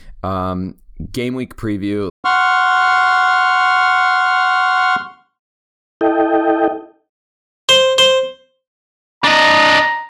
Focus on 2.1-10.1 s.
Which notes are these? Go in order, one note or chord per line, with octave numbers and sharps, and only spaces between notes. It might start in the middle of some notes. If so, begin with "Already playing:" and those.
F#5 C6 C#6 F6
E4 A4 D#5 G5
C5
C5
D4 D#5 A#5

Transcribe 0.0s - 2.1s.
Um, game week preview.